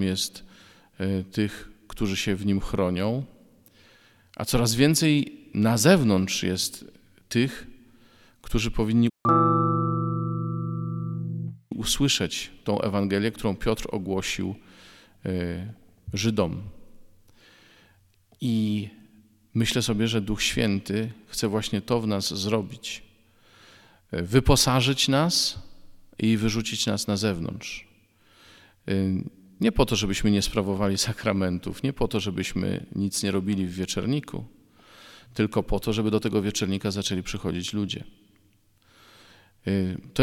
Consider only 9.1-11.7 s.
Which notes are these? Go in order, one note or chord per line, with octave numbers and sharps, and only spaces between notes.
A#2 E3 D6 E6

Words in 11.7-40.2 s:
usłyszeć tą Ewangelię, którą Piotr ogłosił Y, Żydom. I myślę sobie, że Duch Święty chce właśnie to w nas zrobić. Wyposażyć nas i wyrzucić nas na zewnątrz. Nie po to, żebyśmy nie sprawowali sakramentów, nie po to, żebyśmy nic nie robili w wieczerniku, tylko po to, żeby do tego wieczernika zaczęli przychodzić ludzie. To